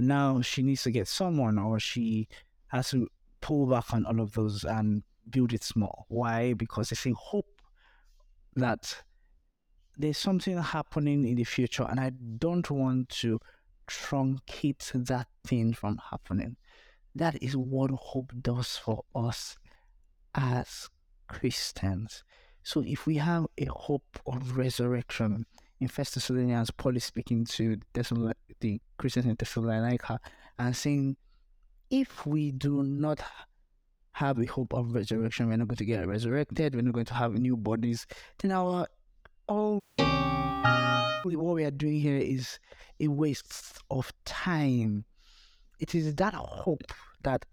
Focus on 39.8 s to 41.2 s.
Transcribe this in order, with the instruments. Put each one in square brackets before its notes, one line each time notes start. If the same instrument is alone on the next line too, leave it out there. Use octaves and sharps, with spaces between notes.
[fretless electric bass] C2 D#3 C4 [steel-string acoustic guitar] C#4 G4
[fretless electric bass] B2 [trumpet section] D#5 [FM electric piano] G#5 D#6 F6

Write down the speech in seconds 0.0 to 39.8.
now she needs to get someone or she has to pull back on all of those and build it small. Why? Because they say hope that there's something happening in the future and I don't want to truncate that thing from happening. That is what hope does for us as Christians. So if we have a hope of resurrection, in First Thessalonians, Paul is speaking to the Christians in Thessalonica and saying, if we do not have a hope of resurrection, we're not going to get resurrected, we're not going to have new bodies, then our all